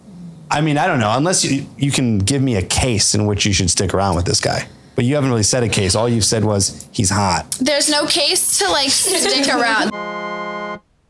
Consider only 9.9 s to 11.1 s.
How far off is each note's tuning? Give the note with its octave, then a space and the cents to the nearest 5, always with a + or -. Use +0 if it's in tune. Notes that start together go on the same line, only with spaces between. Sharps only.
F3 +0 G#3 +0 C6 +5